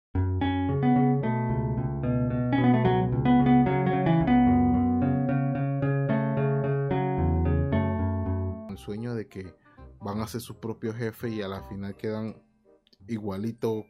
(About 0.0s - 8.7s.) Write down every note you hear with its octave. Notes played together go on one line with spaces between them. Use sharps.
F#2
F#2 C#4
C#3
B3
C#3
B2 A3
C#2
C#2
B2
B2
C#4
B2
B3
A3
C#2 F#3
C#2
B3
C#3
B3
C#3 F#3
F#3
C#3
E3
C#2
B3
F#2
F#2
C#3
C#3
C#3
C#3
C#3 A3
C#3
C#3
C#3 F#3
E2
C#3
F#2 A3
F#2
F#2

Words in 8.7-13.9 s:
el sueño de que van a ser sus propios jefes y a la final quedan igualito